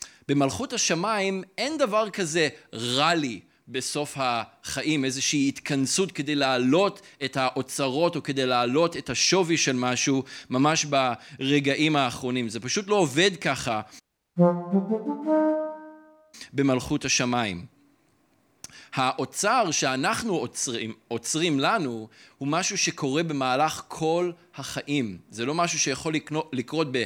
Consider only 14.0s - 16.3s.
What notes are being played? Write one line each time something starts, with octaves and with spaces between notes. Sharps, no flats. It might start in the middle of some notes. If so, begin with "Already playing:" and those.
F3
G3
A3
D4
D#4